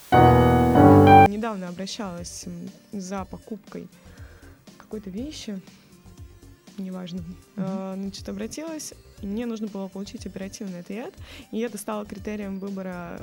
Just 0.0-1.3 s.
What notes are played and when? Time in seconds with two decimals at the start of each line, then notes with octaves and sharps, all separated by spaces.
0.12 E2 B2 A#3 F#5
0.75 G2 D3 G3 C#4 F#5
1.07 G5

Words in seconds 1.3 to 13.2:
недавно обращалась за покупкой какой-то вещи, неважно. Mm-hmm. Значит, обратилась, мне нужно было получить оперативный ответ, и это стало критерием выбора